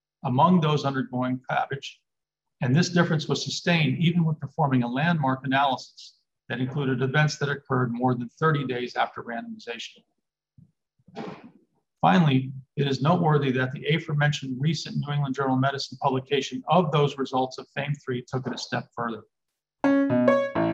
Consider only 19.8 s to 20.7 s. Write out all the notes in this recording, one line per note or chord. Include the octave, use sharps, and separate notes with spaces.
C#4
B2
C#5
A1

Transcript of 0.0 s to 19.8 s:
among those undergoing CABG, and this difference was sustained even when performing a landmark analysis that included events that occurred more than 30 days after randomization. Finally, it is noteworthy that the aforementioned recent New England Journal of Medicine publication of those results of FAME3 took it a step further.